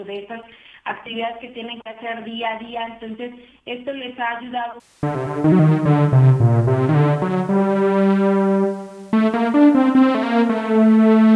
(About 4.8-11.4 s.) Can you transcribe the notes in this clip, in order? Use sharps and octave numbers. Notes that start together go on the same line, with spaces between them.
D3
C3
D3
D#3
F#3
D#3
D3
C3
A#2
C3
D#3
D3
F#3
G3
A3
A#3
D4
C4
C4
A3
A#3
A3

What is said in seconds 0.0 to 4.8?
de estas actividades que tienen que hacer día a día. Entonces, esto les ha ayudado